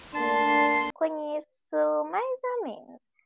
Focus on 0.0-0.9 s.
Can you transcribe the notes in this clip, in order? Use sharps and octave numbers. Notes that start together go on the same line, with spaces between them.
A3 A#3 D4 A5 C6